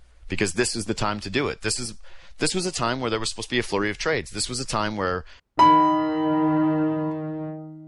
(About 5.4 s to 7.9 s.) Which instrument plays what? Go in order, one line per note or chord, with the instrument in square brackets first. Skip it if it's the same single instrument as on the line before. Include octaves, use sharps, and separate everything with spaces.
[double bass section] D#3 [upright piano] B5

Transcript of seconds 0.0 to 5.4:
because this is the time to do it. This is this was a time where there was supposed to be a flurry of trades. This was a time where